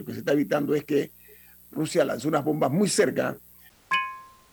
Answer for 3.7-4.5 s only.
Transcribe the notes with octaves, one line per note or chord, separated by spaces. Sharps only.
C6 G#6 A6 C#7 D#7 F#7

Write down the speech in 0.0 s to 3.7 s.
Lo que se está evitando es que Rusia lanzó unas bombas muy cerca